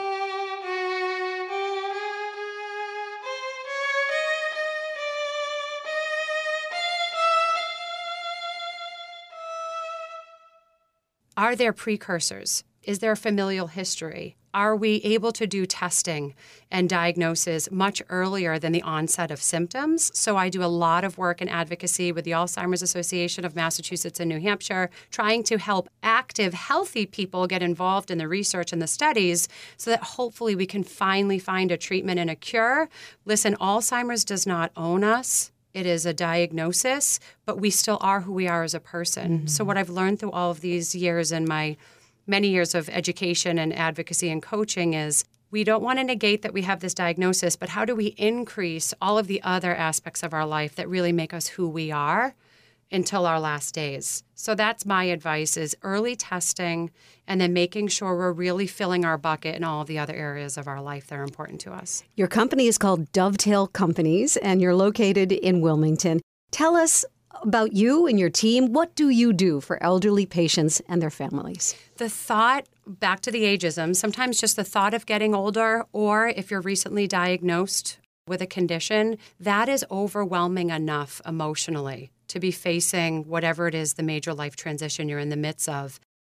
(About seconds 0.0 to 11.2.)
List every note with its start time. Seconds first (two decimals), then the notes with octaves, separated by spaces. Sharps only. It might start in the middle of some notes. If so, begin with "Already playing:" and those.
Already playing: G4
0.62 F#4
1.50 G4
1.93 G#4
2.36 G#4
3.23 C5
3.67 C#5
4.11 D#5
4.54 D#5
4.98 D5
5.85 D#5
6.72 F5
7.16 E5
7.59 F5
9.33 E5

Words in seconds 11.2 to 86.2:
are there precursors? Is there a familial history? Are we able to do testing and diagnosis much earlier than the onset of symptoms? So, I do a lot of work in advocacy with the Alzheimer's Association of Massachusetts and New Hampshire, trying to help active, healthy people get involved in the research and the studies so that hopefully we can finally find a treatment and a cure. Listen, Alzheimer's does not own us. It is a diagnosis, but we still are who we are as a person. Mm-hmm. So, what I've learned through all of these years in my many years of education and advocacy and coaching is we don't want to negate that we have this diagnosis, but how do we increase all of the other aspects of our life that really make us who we are until our last days? So that's my advice is early testing and then making sure we're really filling our bucket in all of the other areas of our life that are important to us. Your company is called Dovetail Companies and you're located in Wilmington. Tell us about you and your team. What do you do for elderly patients and their families? The thought, back to the ageism, sometimes just the thought of getting older, or if you're recently diagnosed with a condition, that is overwhelming enough emotionally to be facing whatever it is the major life transition you're in the midst of.